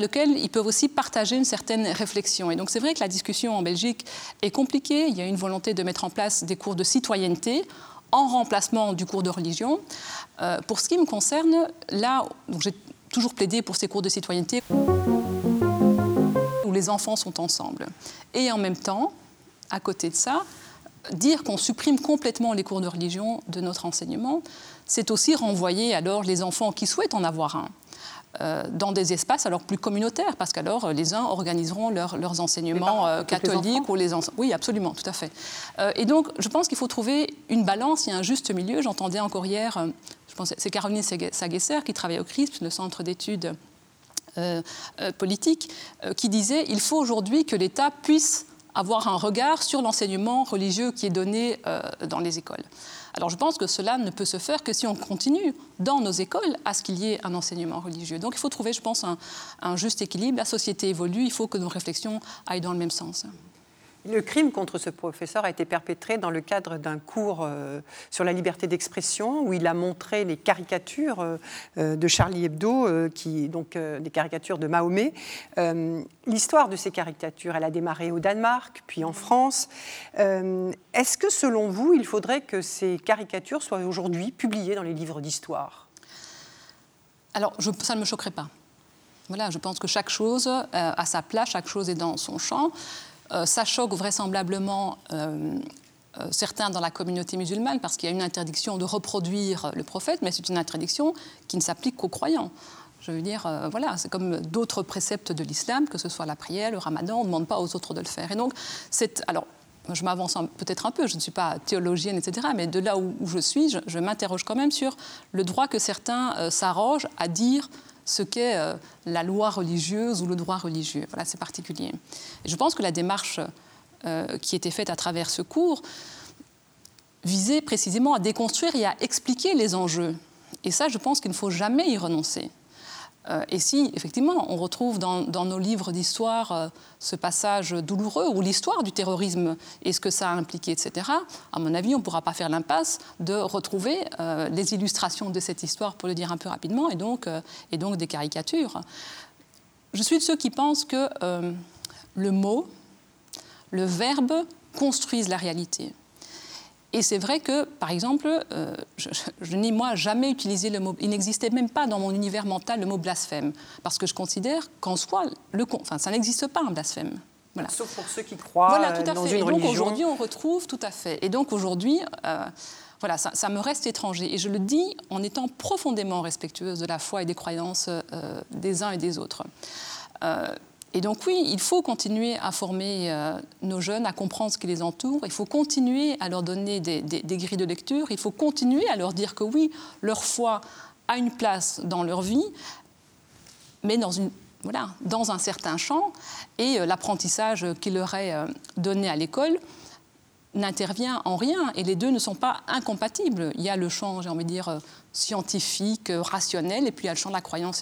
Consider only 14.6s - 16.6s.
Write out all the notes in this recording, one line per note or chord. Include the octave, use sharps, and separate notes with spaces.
F3 G#3 C#4
F#2 F#4
F3 A#3
F#2
F3 A#3
G#2 F4
D#3 G#3 C4
G#2 F4
D#3 G#3 C4 F#4
C#3 C5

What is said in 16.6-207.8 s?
où les enfants sont ensemble. Et en même temps, à côté de ça, dire qu'on supprime complètement les cours de religion de notre enseignement, c'est aussi renvoyer alors les enfants qui souhaitent en avoir un. Euh, dans des espaces alors plus communautaires, parce qu'alors euh, les uns organiseront leurs enseignements euh, catholiques ou les Oui, absolument, tout à fait. et donc, je pense qu'il faut trouver une balance, il y a un juste milieu. J'entendais encore hier, je pense c'est Caroline Saguesser qui travaille au CRISP, le Centre d'études politiques, qui disait il faut aujourd'hui que l'État puisse avoir un regard sur l'enseignement religieux qui est donné euh, dans les écoles. Alors je pense que cela ne peut se faire que si on continue dans nos écoles à ce qu'il y ait un enseignement religieux. Donc il faut trouver, je pense, un, un juste équilibre. La société évolue, il faut que nos réflexions aillent dans le même sens. Le crime contre ce professeur a été perpétré dans le cadre d'un cours euh, sur la liberté d'expression où il a montré les caricatures euh, euh, de Charlie Hebdo, donc des caricatures de Mahomet. L'histoire de ces caricatures, elle a démarré au Danemark, puis en France. Est-ce que selon vous, il faudrait que ces caricatures soient aujourd'hui publiées dans les livres d'histoire? Alors, ça ne me choquerait pas. Voilà, je pense que chaque chose a sa place, chaque chose est dans son champ. Euh, ça choque vraisemblablement euh, euh, certains dans la communauté musulmane parce qu'il y a une interdiction de reproduire le prophète, mais c'est une interdiction qui ne s'applique qu'aux croyants. Je veux dire, voilà, c'est comme d'autres préceptes de l'islam, que ce soit la prière, le ramadan, on ne demande pas aux autres de le faire. Et donc, c'est. Alors, je m'avance peut-être un peu, je ne suis pas théologienne, etc., mais de là où, je suis, je, m'interroge quand même sur le droit que certains s'arrogent à dire ce qu'est euh, la loi religieuse ou le droit religieux. Voilà, c'est particulier. je pense que la démarche euh, qui était faite à travers ce cours visait précisément à déconstruire et à expliquer les enjeux. Et ça, je pense qu'il ne faut jamais y renoncer. Euh, et si, effectivement, on retrouve dans, nos livres d'histoire euh, ce passage douloureux où l'histoire du terrorisme et ce que ça a impliqué, etc., à mon avis, on ne pourra pas faire l'impasse de retrouver euh, les illustrations de cette histoire, pour le dire un peu rapidement, et donc des caricatures. Je suis de ceux qui pensent que le mot, le verbe construisent la réalité. Et c'est vrai que, par exemple, euh, je, n'ai moi jamais utilisé le mot, il n'existait même pas dans mon univers mental le mot blasphème, parce que je considère qu'en soi, le, enfin, ça n'existe pas un blasphème. Voilà. Sauf pour ceux qui croient voilà, tout à dans fait. une et donc aujourd'hui, on retrouve tout à fait. Et donc aujourd'hui, euh, voilà, ça, me reste étranger. Et je le dis en étant profondément respectueuse de la foi et des croyances euh, des uns et des autres. Et donc oui, il faut continuer à former euh, nos jeunes, à comprendre ce qui les entoure, il faut continuer à leur donner des, grilles de lecture, il faut continuer à leur dire que oui, leur foi a une place dans leur vie, mais dans, un certain champ, et euh, l'apprentissage qu'il leur est euh, donné à l'école n'intervient en rien, et les deux ne sont pas incompatibles. Il y a le champ, j'ai envie de dire, scientifique, euh, rationnel, et puis il y a le champ de la croyance